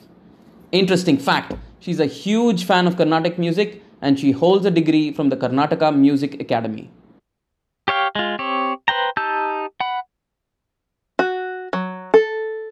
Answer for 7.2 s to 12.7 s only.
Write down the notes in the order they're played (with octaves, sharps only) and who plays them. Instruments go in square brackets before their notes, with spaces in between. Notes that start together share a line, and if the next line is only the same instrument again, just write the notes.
[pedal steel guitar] G4 C#5 F5 G5
G#3 F4
C4 G4 C#5
B4 C5 G5 A#5
D#4 G4 A5 E6 G6
F#5 B5
[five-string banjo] F#4
F#3
A4